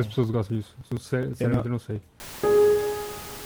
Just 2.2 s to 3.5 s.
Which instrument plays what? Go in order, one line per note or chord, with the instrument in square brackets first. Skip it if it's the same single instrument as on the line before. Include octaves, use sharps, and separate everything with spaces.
[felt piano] G#4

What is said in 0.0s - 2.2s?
as pessoas gostam disso. Sinceramente, eu não, sei.